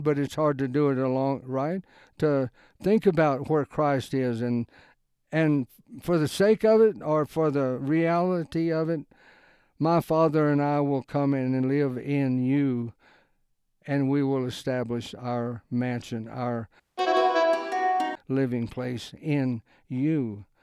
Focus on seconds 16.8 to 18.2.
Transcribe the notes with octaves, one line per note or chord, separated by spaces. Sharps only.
F#4 C5
E4
F#4
B4
E4
G4
F#4
D#4